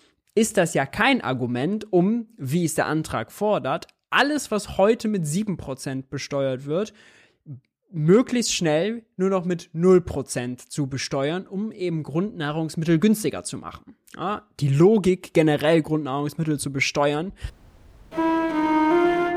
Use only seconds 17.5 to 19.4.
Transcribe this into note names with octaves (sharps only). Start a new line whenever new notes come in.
E4
D#4
F4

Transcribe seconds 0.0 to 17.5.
ist das ja kein Argument, um, wie es der Antrag fordert, alles, was heute mit 7% besteuert wird, möglichst schnell nur noch mit 0% zu besteuern, um eben Grundnahrungsmittel günstiger zu machen. Ja, die Logik, generell Grundnahrungsmittel zu besteuern,